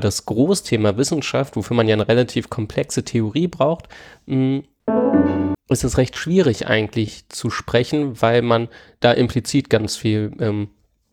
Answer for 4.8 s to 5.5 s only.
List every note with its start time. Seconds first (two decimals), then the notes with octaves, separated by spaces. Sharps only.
4.88 A3
4.96 B3
5.05 C#4
5.13 F#2 D4